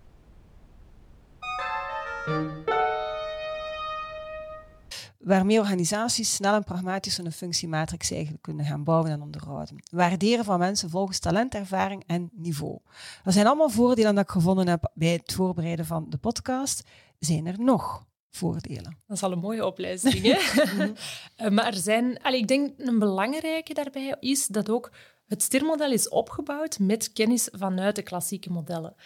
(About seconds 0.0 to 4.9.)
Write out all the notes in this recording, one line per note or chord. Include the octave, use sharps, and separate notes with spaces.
F#5 D#6
C5 C#5 A5 D#6 E6
D#5
A#4
D#3 D5
A4 D#5 F#5